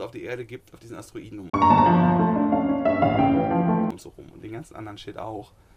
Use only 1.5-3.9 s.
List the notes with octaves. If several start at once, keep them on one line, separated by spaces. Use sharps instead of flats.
G2 C#6
A#5
G1 A5
A#5
F3
F3
A3
D4
C#4 F5
C#4
G2 E5
A1 F5
C#3 G5
E3
F3
A3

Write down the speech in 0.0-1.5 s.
auf der Erde gibt, auf diesen Asteroiden um